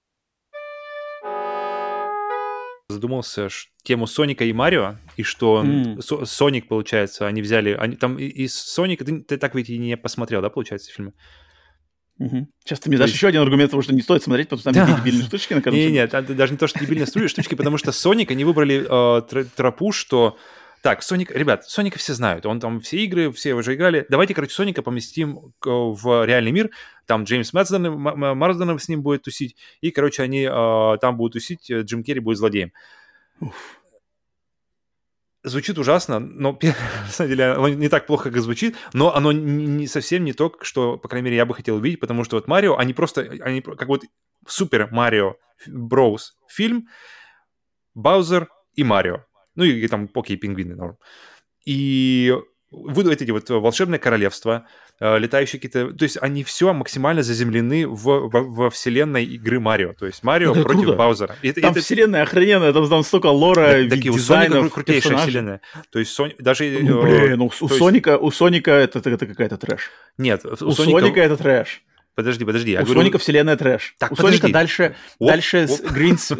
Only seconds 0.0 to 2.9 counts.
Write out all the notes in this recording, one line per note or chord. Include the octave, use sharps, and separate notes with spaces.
D5
F#3 G3 B3 G#4
B4